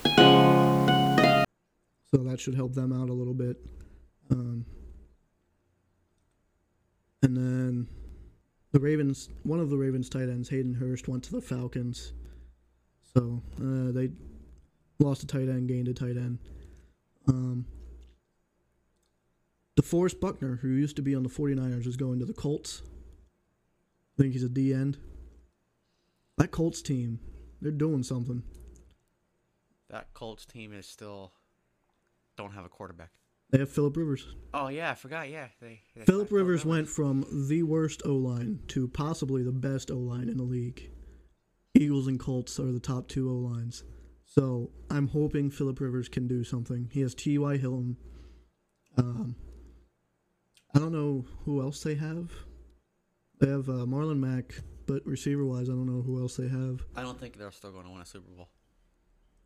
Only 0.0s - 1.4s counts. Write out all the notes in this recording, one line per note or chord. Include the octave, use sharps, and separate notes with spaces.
G#5
C#3 F3 G#3 F#5
F#5
D#5
F5